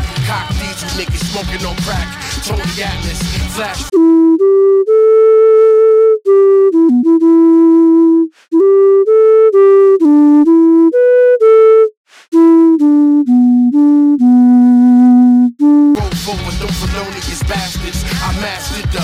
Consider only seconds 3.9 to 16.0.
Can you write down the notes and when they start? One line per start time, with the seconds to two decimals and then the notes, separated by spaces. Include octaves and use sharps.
3.93 G4
3.96 E4
4.39 G4
4.87 A4
6.26 G4
6.73 E4
6.89 B3
7.04 E4
7.20 E4
8.52 E4
8.60 G4
9.06 A4
9.53 G4
10.00 E4
10.05 D4
10.46 E4
10.93 B4
11.40 A4
12.33 E4
12.79 D4
13.27 B3
13.73 D4
14.19 B3
15.60 D4